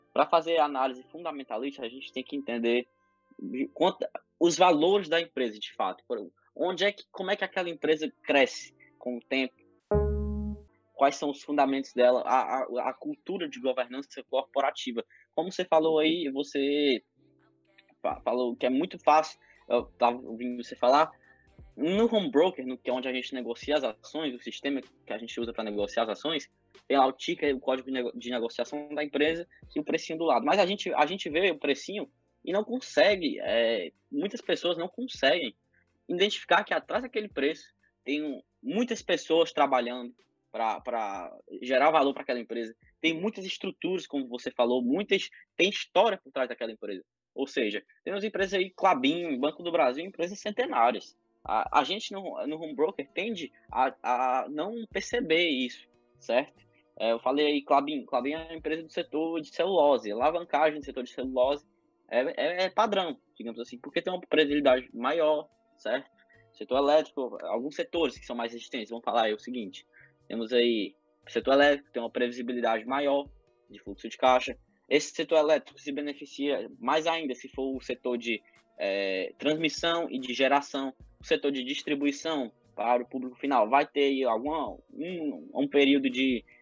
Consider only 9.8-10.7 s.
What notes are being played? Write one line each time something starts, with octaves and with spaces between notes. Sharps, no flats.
D2 G#3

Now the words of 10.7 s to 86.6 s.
Quais são os fundamentos dela? A, a, a cultura de governança corporativa. Como você falou aí, você falou que é muito fácil. Eu estava ouvindo você falar no home broker, no, que é onde a gente negocia as ações, o sistema que a gente usa para negociar as ações, tem lá o ticker, o código de negociação da empresa e o precinho do lado. Mas a gente, a gente vê o precinho e não consegue, é, muitas pessoas não conseguem identificar que atrás daquele preço tem muitas pessoas trabalhando para gerar valor para aquela empresa. Tem muitas estruturas, como você falou, muitas tem história por trás daquela empresa. Ou seja, temos empresas aí, Clabin, Banco do Brasil, empresas centenárias a, a gente no, no home broker tende a, a não perceber isso, certo? É, eu falei aí, Clabin, Clabin é uma empresa do setor de celulose, alavancagem do setor de celulose é, é, é padrão, digamos assim, porque tem uma previsibilidade maior, certo? Setor elétrico, alguns setores que são mais resistentes, vamos falar aí o seguinte, temos aí setor elétrico tem uma previsibilidade maior de fluxo de caixa, esse setor elétrico se beneficia mais ainda se for o setor de é, transmissão e de geração, setor de distribuição para o público final vai ter algum um, um período de,